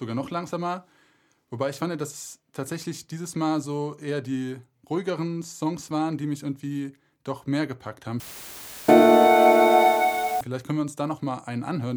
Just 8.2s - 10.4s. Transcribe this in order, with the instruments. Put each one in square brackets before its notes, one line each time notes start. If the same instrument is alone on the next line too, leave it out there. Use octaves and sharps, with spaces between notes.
[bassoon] A3 [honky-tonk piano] A#3 D#4 F4 [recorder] F#5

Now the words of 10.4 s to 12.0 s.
Vielleicht können wir uns da noch mal einen anhören.